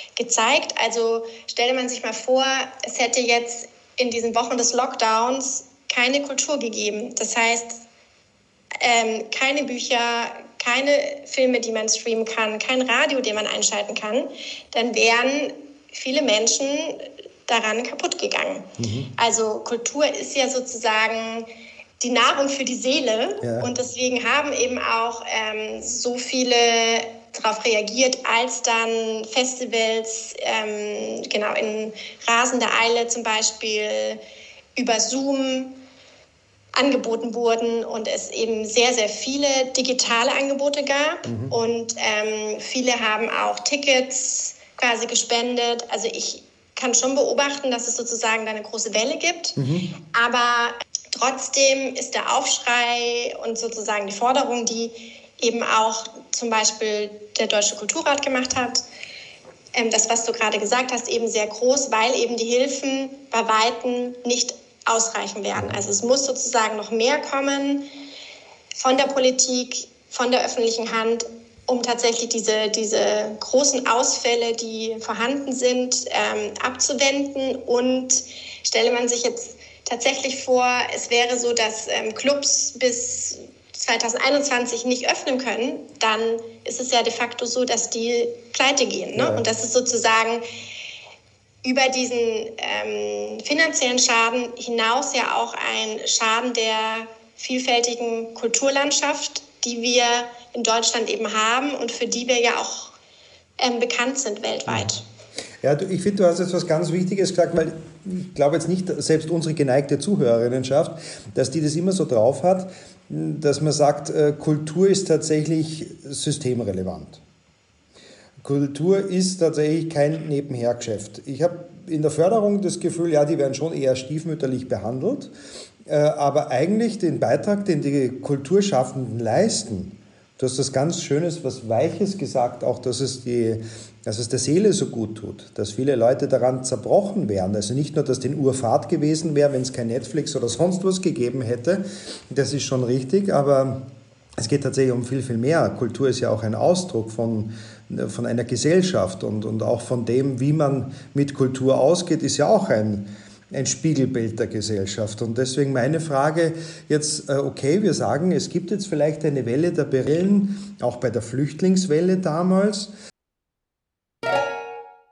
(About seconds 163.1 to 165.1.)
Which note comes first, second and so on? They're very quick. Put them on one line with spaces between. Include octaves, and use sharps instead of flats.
A#4 E5 F#5 C#5 G#5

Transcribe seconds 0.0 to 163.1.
gezeigt. Also stelle man sich mal vor, es hätte jetzt in diesen Wochen des Lockdowns keine Kultur gegeben. Das heißt, ähm, keine Bücher, keine Filme, die man streamen kann, kein Radio, den man einschalten kann, dann wären viele Menschen daran kaputt gegangen. Mhm. Also Kultur ist ja sozusagen die Nahrung für die Seele ja. und deswegen haben eben auch ähm, so viele darauf reagiert, als dann Festivals ähm, genau in rasender Eile zum Beispiel über Zoom angeboten wurden und es eben sehr, sehr viele digitale Angebote gab mhm. und ähm, viele haben auch Tickets quasi gespendet. Also ich kann schon beobachten, dass es sozusagen da eine große Welle gibt. Mhm. Aber trotzdem ist der Aufschrei und sozusagen die Forderung, die eben auch zum Beispiel der Deutsche Kulturrat gemacht hat, ähm, das, was du gerade gesagt hast, eben sehr groß, weil eben die Hilfen bei Weitem nicht ausreichen werden. Also es muss sozusagen noch mehr kommen von der Politik, von der öffentlichen Hand, um tatsächlich diese, diese großen Ausfälle, die vorhanden sind, ähm, abzuwenden. Und stelle man sich jetzt tatsächlich vor, es wäre so, dass ähm, Clubs bis 2021 nicht öffnen können, dann ist es ja de facto so, dass die pleite gehen. Ne? Ja. Und das ist sozusagen über diesen ähm, finanziellen Schaden hinaus ja auch ein Schaden der vielfältigen Kulturlandschaft, die wir in Deutschland eben haben und für die wir ja auch ähm, bekannt sind weltweit. Ja, ich finde, du hast jetzt was ganz Wichtiges gesagt, weil ich glaube jetzt nicht, selbst unsere geneigte Zuhörerinnenschaft, dass die das immer so drauf hat, dass man sagt, äh, Kultur ist tatsächlich systemrelevant. Kultur ist tatsächlich kein Nebenhergeschäft. Ich habe in der Förderung das Gefühl, ja, die werden schon eher stiefmütterlich behandelt, äh, aber eigentlich den Beitrag, den die Kulturschaffenden leisten, du hast das ganz Schönes, was Weiches gesagt, auch dass es die dass es der Seele so gut tut, dass viele Leute daran zerbrochen wären. Also nicht nur, dass den Urfahrt gewesen wäre, wenn es kein Netflix oder sonst was gegeben hätte, das ist schon richtig, aber es geht tatsächlich um viel, viel mehr. Kultur ist ja auch ein Ausdruck von, von einer Gesellschaft und, und auch von dem, wie man mit Kultur ausgeht, ist ja auch ein, ein Spiegelbild der Gesellschaft. Und deswegen meine Frage jetzt, äh, okay, wir sagen, es gibt jetzt vielleicht eine Welle der Berillen, auch bei der Flüchtlingswelle damals,